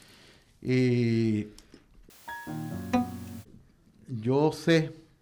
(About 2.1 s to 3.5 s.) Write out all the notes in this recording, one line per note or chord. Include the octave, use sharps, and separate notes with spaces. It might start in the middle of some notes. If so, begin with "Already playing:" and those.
A#5 G#6
A#2 D#3
F#2 A#2
B3